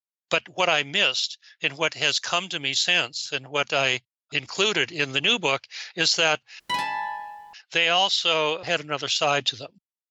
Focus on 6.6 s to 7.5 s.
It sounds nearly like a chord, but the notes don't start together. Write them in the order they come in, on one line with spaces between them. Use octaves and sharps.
B5 G#5 A5